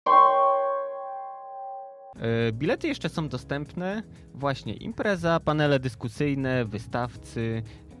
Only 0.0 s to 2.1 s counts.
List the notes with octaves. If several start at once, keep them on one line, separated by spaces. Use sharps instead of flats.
C#5 G5 C6 C#6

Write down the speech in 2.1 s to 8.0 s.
Bilety jeszcze są dostępne. Właśnie impreza, panele dyskusyjne, wystawcy.